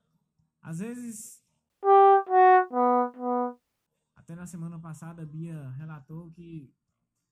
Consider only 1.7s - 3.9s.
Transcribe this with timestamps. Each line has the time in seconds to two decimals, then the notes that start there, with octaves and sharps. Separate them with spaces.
1.85 G4
2.29 F#4
2.73 B3
3.17 B3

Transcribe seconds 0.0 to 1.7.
Às vezes,